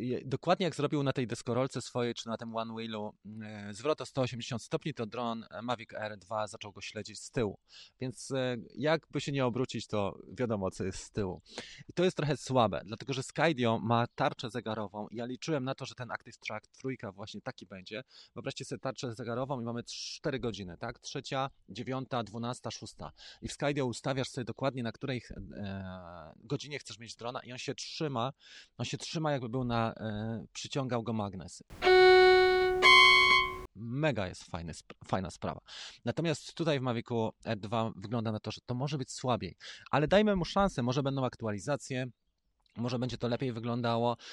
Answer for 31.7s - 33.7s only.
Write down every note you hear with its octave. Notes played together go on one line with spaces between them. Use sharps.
F#4
C6 C#6